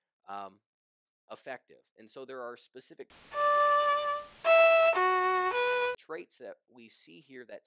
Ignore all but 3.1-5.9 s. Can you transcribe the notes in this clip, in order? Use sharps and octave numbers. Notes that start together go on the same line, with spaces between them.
D5
E5
F#4
B4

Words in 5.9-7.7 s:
traits that we see here that